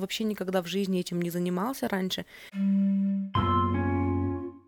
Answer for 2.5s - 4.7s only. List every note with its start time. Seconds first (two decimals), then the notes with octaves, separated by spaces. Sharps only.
2.53 G3
3.35 F#2 A#3 B3 F4 C6 E6
3.74 C#4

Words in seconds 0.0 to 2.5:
вообще никогда в жизни этим не занимался раньше,